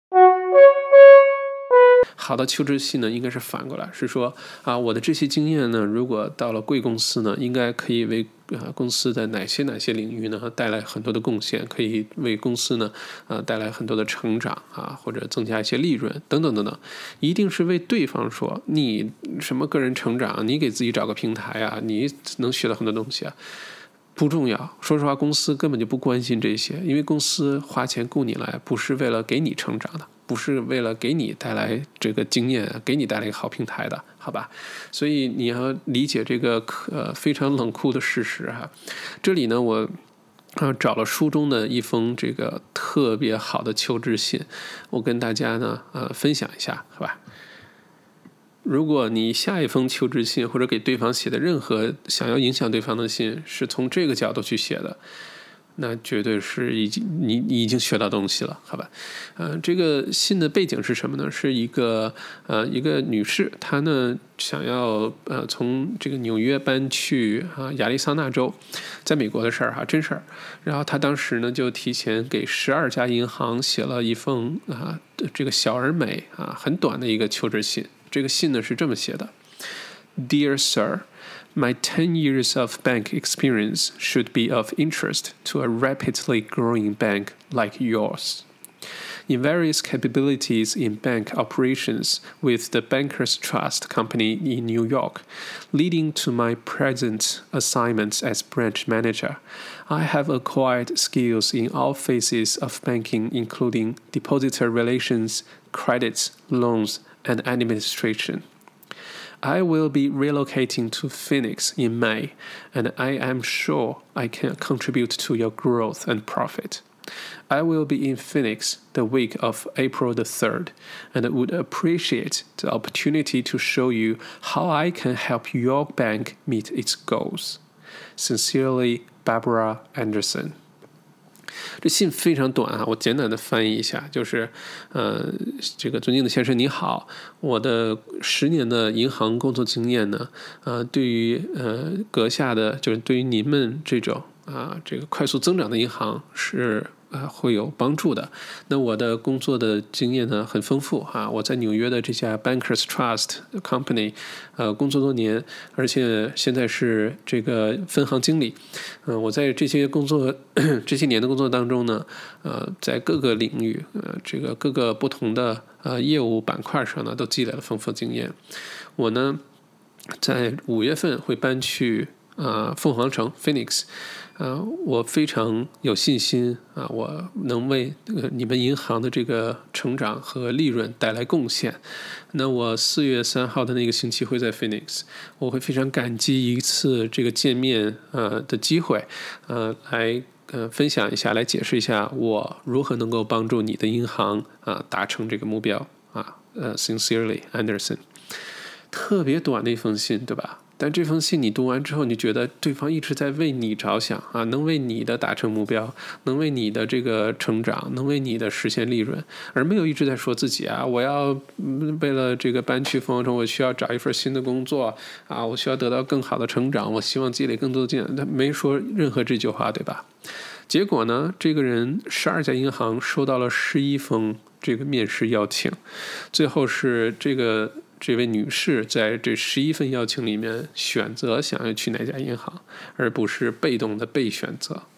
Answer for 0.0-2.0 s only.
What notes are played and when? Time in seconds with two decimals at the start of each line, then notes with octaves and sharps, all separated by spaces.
0.14 F#4
0.53 C#5
0.93 C#5
1.71 B4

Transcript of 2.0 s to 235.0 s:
好的求职信呢，应该是反过来，是说啊，我的这些经验呢，如果到了贵公司呢，应该可以为啊公司的哪些哪些领域呢带来很多的贡献，可以为公司呢啊带来很多的成长啊，或者增加一些利润等等等等，一定是为对方说，你什么个人成长，你给自己找个平台啊，你能学到很多东西啊。不重要，说实话，公司根本就不关心这些，因为公司花钱雇你来，不是为了给你成长的，不是为了给你带来这个经验，给你带来一个好平台的，好吧？所以你要理解这个呃非常冷酷的事实哈。这里呢，我啊找了书中的一封这个特别好的求职信，我跟大家呢呃分享一下，好吧？如果你下一封求职信或者给对方写的任何想要影响对方的信是从这个角度去写的，那绝对是已经你你已经学到东西了，好吧？呃，这个信的背景是什么呢？是一个呃一个女士，她呢想要呃从这个纽约搬去啊亚利桑那州，在美国的事儿哈，真事儿。然后她当时呢就提前给十二家银行写了一封啊这个小而美啊很短的一个求职信。这个信呢是这么写的：Dear Sir, my ten years of bank experience should be of interest to a rapidly growing bank like yours. In various capabilities in bank operations with the Bankers Trust Company in New York, leading to my present assignments as branch manager, I have acquired skills in all phases of banking, including depositor relations, credits, loans, and administration. I will be relocating to Phoenix in May, and I am sure I can contribute to your growth and profit. I will be in Phoenix the week of April the 3rd, and would appreciate the opportunity to show you how I can help your bank meet its goals. Sincerely, Barbara Anderson. 这信非常短啊，我简短的翻译一下，就是，呃，这个尊敬的先生你好，我的十年的银行工作经验呢，呃，对于呃阁下的，就是对于您们这种啊这个快速增长的银行是。啊，会有帮助的。那我的工作的经验呢，很丰富哈。我在纽约的这家 Bankers Trust Company，呃，工作多年，而且现在是这个分行经理。嗯，我在这些工作这些年的工作当中呢，呃，在各个领域，呃，这个各个不同的呃业务板块上呢，都积累了丰富经验。我呢，在五月份会搬去。呃凤凰城 Phoenix，呃，我非常有信心啊，我能为呃你们银行的这个成长和利润带来贡献。那我四月三号的那个星期会在 Phoenix，我会非常感激一次这个见面呃的机会，呃，来呃分享一下，来解释一下我如何能够帮助你的银行啊达成这个目标啊。呃，Sincerely Anderson，特别短的一封信，对吧？但这封信你读完之后，你觉得对方一直在为你着想啊，能为你的达成目标，能为你的这个成长，能为你的实现利润，而没有一直在说自己啊，我要为了这个搬去凤凰城，我需要找一份新的工作啊，我需要得到更好的成长，我希望积累更多的经验，他没说任何这句话，对吧？结果呢，这个人十二家银行收到了十一封这个面试邀请，最后是这个。这位女士在这十一份邀请里面选择想要去哪家银行，而不是被动的被选择，